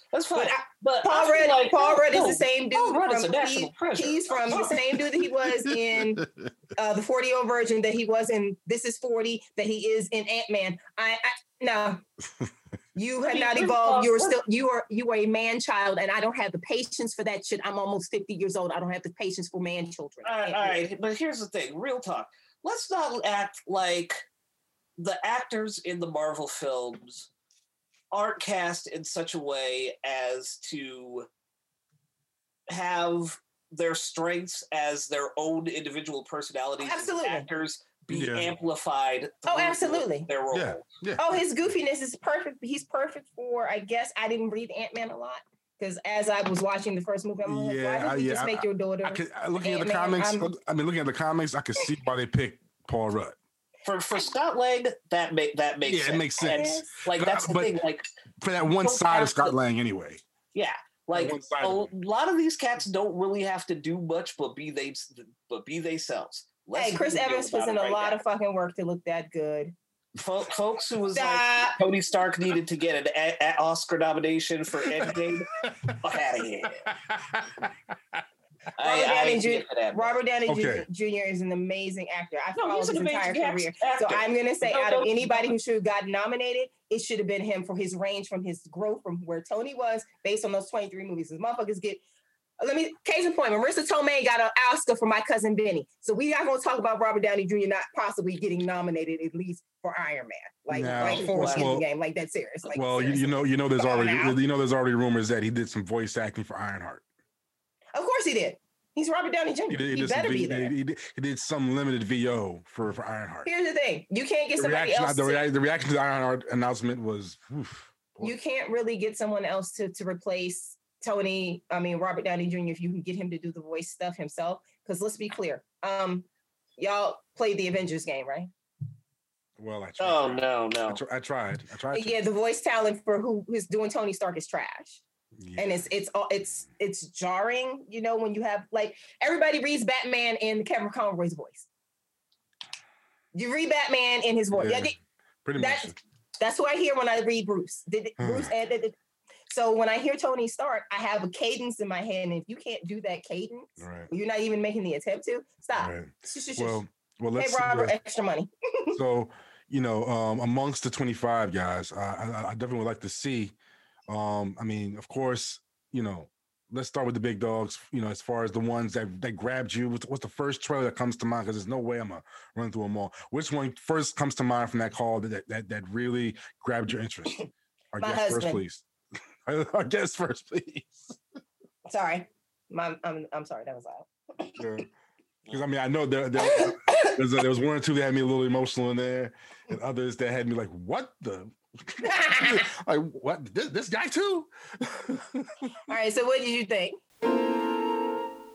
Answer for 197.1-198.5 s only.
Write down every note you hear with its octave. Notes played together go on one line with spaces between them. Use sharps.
A#3 B3 C#4 E4 F4 A4 C5 A#5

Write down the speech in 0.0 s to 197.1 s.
That's fine. But I- But Paul Rudd, like- Paul Rudd is no, the same dude. Paul Rudd is from, a national he's, treasure. he's from the same dude that he was in uh, the 40 year old version that he was in This Is 40, that he is in Ant Man. I, I no. You have not evolved. You're still you are you are a man child, and I don't have the patience for that shit. I'm almost 50 years old. I don't have the patience for man children. All right, all right, but here's the thing. Real talk. Let's not act like the actors in the Marvel films aren't cast in such a way as to have their strengths as their own individual personalities as Absolutely. actors be Yeah. amplified Oh, absolutely. their role. Yeah. yeah Oh, his goofiness is perfect. He's perfect for, I guess, I didn't read Ant Man a lot. Because as I was watching the first movie, I'm like, Yeah, why I- did you yeah, just I- make your daughter? I could, I- looking at the comics. I'm- I mean, looking at the comics, I could see why they picked Paul Rudd. For for Scott Lang, that make that makes sense. Yeah, it makes sense. Yes. Like But- that's the but- thing. Like For that one side of Scott to- Lang, anyway. yeah, like a lot of these cats don't really have to do much, but be they but be themselves. Less Hey, Chris Evans was in it a right lot now. of fucking work to look that good. Folks who was like Tony Stark needed to get an a- a- Oscar nomination for Endgame. Fuck out of here. I, Robert Downey ain't Jr. get. Robert Downey Okay. Jr. is an amazing actor. I No, followed he's his entire amazing career. act- So. I'm gonna say, No, out of anybody no. who should have got nominated, it should have been him for his range from his growth from where Tony was based on those 23 movies. His motherfuckers get. Let me case in point. Marisa Tomei got an Oscar for my cousin Vinny. So we are gonna talk about Robert Downey Jr. not possibly getting nominated at least for Iron Man, like Now, like for well- well, game, like that serious. Like well, you, you know, you know, there's already, you know, there's already rumors that he did some voice acting for Ironheart. Of course he did. He's Robert Downey Jr. He He, did, he did some better V- be there. He did, he did some limited VO for for Ironheart. Here's the thing: you can't get The somebody reaction, else. the, rea- the reaction to the Ironheart announcement was. oof, you can't really get someone else to to replace Tony. I mean Robert Downey Jr. If you can get him to do the voice stuff himself, because let's be clear, um, y'all played the Avengers game, right? well, I tried. Oh no, I, no. tr- I tried. I tried. to. Yeah, the voice talent for who's doing Tony Stark is trash. Yeah. and it's it's all it's it's jarring, you know, when you have like everybody reads Batman in Kevin Conroy's voice. You read Batman in his voice. Yeah, Yeah, Pretty that- much. that's who I hear when I read Bruce. Did Hmm. Bruce so when I hear Tony Stark, I have a cadence in my head, and if you can't do that cadence, Right. you're not even making the attempt to stop. Right. Well, well, Hey let's see, Robert, uh, extra money. so you know um amongst the 25 guys I, I i definitely would like to see um i mean of course you know let's start with the big dogs you know as far as the ones that that grabbed you. What's, what's the first trailer that comes to mind? Because there's no way i'm gonna run through them all. Which one first comes to mind from that call that that, that really grabbed your interest? Our My guest first please. Our guest first please. Sorry, my, I'm I'm sorry. That was loud. because i mean i know there, there, a, there was one or two that had me a little emotional in there and others that had me like what the like what this, this guy too All right, so what did you think?